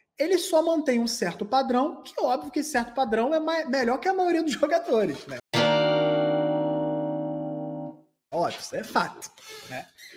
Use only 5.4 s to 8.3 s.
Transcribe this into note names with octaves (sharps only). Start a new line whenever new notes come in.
D#3 A#3 C4 D4 F#4 A#4